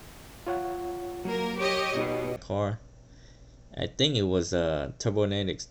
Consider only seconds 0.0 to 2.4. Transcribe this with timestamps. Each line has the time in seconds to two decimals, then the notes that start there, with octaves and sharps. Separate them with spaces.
0.47 F4 C#5 F#5
1.25 F#3 A#3 A#4
1.59 G4 C#5 D#5
1.97 B2 D#4 G4 B4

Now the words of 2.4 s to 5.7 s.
car. I think it was a Turbonetics